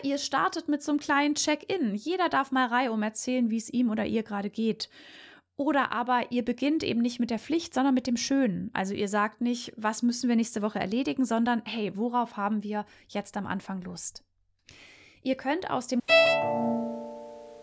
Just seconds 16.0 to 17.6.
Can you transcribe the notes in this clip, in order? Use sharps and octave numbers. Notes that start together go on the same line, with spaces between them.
D3 E5
D3
A#2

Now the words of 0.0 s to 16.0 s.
ihr startet mit so einem kleinen Check-in. Jeder darf mal reihum erzählen, wie es ihm oder ihr gerade geht. Oder aber ihr beginnt eben nicht mit der Pflicht, sondern mit dem Schönen. Also ihr sagt nicht, was müssen wir nächste Woche erledigen, sondern hey, worauf haben wir jetzt am Anfang Lust? Ihr könnt aus dem